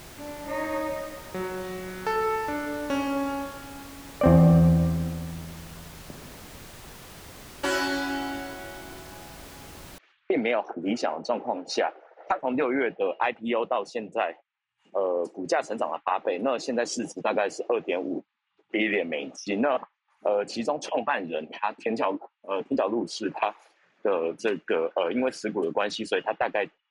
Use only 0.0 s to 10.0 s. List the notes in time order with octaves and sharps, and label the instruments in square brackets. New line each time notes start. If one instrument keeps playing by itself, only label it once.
[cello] D4
D#4 C#5
[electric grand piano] F#3
A4
D4
C#4
[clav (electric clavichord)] E2 C4 D5
[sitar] C#4 E4 F#4